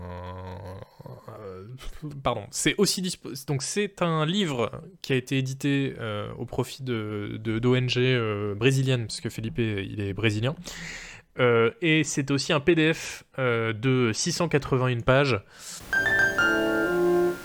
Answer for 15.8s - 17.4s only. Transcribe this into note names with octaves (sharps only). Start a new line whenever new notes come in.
A2 G3 C#4 G6
A6
G6
D2 D3 A3 C#4 E4 F6
D3 F3 C#4 F4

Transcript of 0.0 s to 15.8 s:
pardon, c'est aussi donc c'est un livre qui a été édité euh, au profit de d'ONG euh, brésilienne parce que Felipe il est brésilien euh, et c'est aussi un PDF de 681 pages.